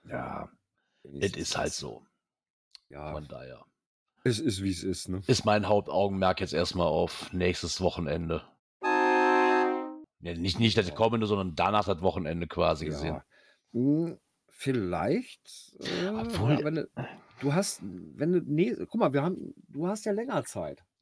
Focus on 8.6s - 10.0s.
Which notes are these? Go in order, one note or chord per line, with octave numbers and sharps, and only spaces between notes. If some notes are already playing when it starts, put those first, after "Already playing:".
C4 D#4 F#4 G#5 A5 D#6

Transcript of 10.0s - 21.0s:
Ja, nicht, nicht das kommende, sondern danach das Wochenende quasi gesehen. Ja. Hm, Vielleicht. Äh, Obwohl- wenn du, du hast, wenn du, nee, guck mal, wir haben, du hast ja länger Zeit.